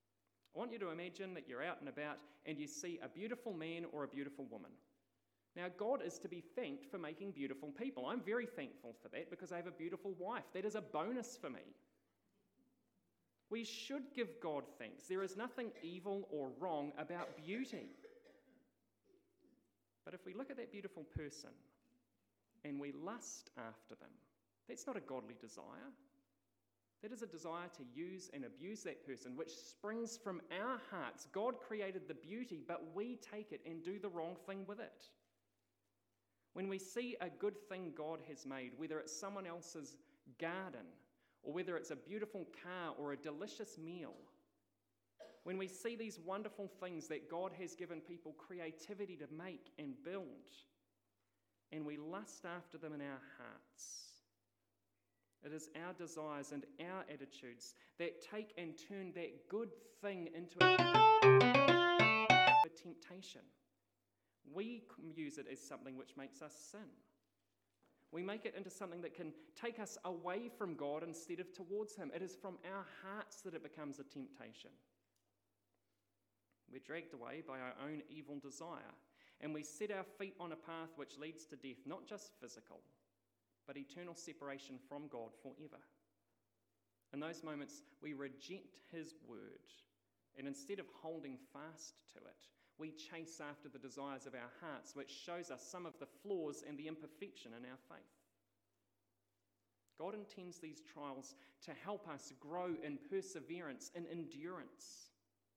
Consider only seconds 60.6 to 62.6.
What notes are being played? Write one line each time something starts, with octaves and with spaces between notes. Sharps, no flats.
F#4
F4
A4
C3
B3
C#4
F4
A3
F#4
A5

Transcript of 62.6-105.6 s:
a temptation. We use it as something which makes us sin. We make it into something that can take us away from God instead of towards Him. It is from our hearts that it becomes a temptation. We're dragged away by our own evil desire, and we set our feet on a path which leads to death, not just physical, but eternal separation from God forever. In those moments, we reject His word, and instead of holding fast to it, we chase after the desires of our hearts, which shows us some of the flaws and the imperfection in our faith. God intends these trials to help us grow in perseverance and endurance,